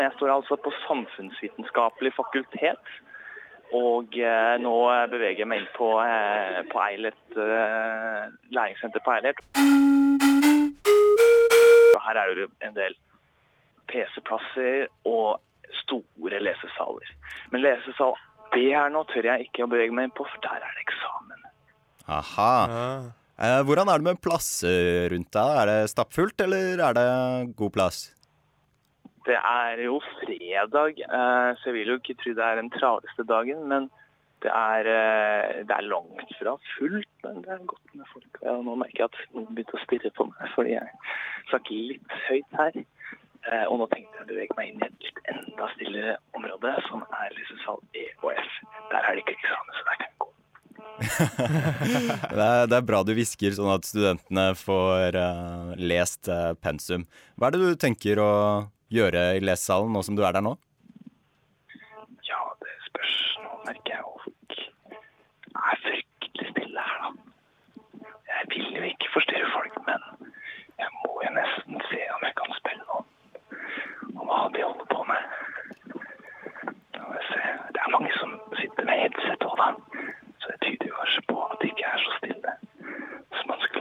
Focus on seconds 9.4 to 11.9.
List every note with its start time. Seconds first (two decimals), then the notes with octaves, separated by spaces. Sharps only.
9.55 C#4
10.20 C#4
10.42 D4
10.86 G#4
11.17 A#4
11.50 A#4